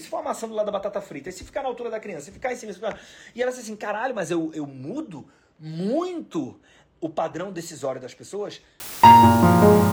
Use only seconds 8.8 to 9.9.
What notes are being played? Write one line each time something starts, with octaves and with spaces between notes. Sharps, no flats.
A#2 A#5
A#2
F3
G#3